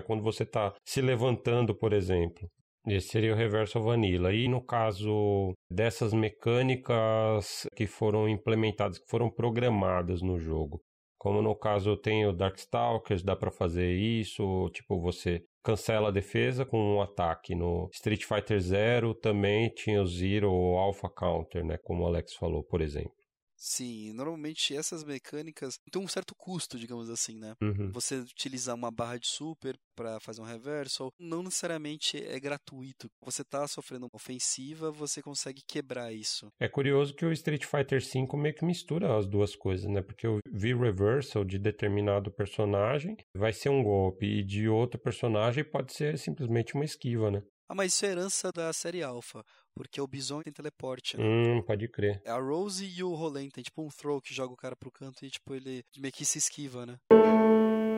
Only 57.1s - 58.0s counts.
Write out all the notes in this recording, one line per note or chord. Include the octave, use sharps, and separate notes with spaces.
A3